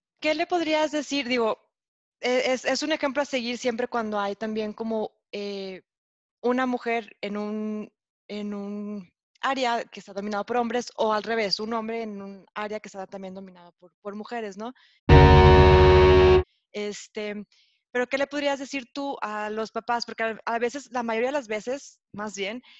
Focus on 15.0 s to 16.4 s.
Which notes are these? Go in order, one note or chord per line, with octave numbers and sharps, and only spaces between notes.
F1 D2 C#3 F#4 A#4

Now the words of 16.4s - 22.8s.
Este, pero ¿qué le podrías decir tú a los papás? Porque a, veces, la mayoría de las veces, más bien,